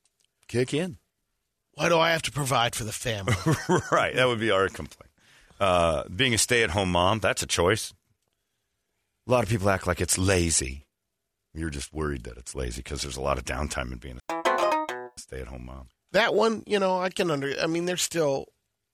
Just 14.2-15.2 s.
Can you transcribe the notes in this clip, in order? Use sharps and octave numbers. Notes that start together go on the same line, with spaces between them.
E3
A3 B3 C4 F#4
C3 F3 G#3 D#5
D#4
B2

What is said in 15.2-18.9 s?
stay at home mom. that one, you know, I can under. I mean, there's still.